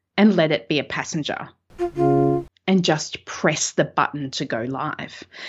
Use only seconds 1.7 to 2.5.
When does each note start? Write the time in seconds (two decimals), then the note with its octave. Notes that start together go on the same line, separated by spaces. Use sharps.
1.79 F4
1.96 C#3 F4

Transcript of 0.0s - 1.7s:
and let it be a passenger